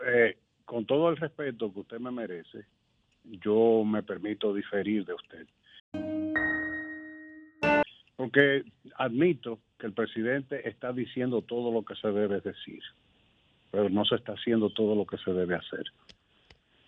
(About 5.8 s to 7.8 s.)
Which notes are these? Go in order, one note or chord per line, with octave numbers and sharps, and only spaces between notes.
D#4
A#6
F3 A3 D4 E7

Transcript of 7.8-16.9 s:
Porque admito que el presidente está diciendo todo lo que se debe decir, pero no se está haciendo todo lo que se debe hacer.